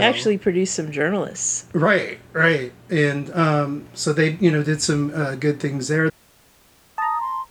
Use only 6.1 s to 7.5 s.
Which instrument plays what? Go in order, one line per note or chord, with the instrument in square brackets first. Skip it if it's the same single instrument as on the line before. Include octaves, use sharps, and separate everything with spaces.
[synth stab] A5 A#5 [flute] D#6
[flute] C6